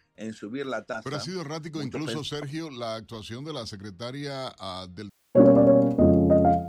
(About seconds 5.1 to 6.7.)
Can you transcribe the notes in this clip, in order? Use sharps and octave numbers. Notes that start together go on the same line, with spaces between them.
B2 G3 A#3 C#4 C#5
C#5
D5
C#5
F2 C#3 F3 G#3 C#4 D#5
D#5
F5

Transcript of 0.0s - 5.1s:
en subir la tasa. Pero ha sido errático incluso, Sergio, la actuación de la secretaria ah, del